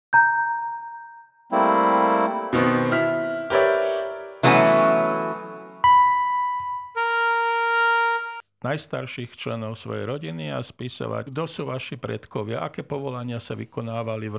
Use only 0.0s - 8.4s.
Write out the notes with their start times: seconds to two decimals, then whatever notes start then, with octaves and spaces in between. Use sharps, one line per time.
0.13 A#5 G6
1.52 G3 A3 A#3 C4 E4
2.53 B2 D#3 B3 C4
2.91 E4 F6 B6
3.50 G4 A#4 B4 C#5 D5 E5
4.43 E3 F#3 A3 B3 C#4
5.84 B5
6.96 A#4